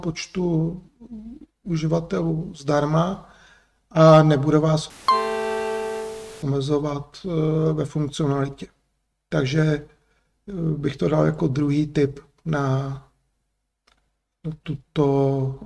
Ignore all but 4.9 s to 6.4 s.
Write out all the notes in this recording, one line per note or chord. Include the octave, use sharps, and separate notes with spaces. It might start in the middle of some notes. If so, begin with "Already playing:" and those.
A3 G4 C6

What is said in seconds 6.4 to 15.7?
omezovat eh, ve funkcionalitě. Takže eh, bych to dal jako druhý tip na tuto